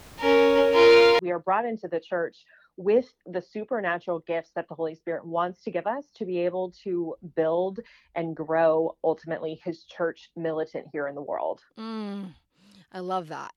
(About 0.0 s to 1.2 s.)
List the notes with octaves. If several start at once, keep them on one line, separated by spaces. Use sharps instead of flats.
C#4 A#4
F4 A#4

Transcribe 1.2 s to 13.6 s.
We are brought into the church with the supernatural gifts that the Holy Spirit wants to give us to be able to build and grow ultimately his church militant here in the world. Mm. I love that.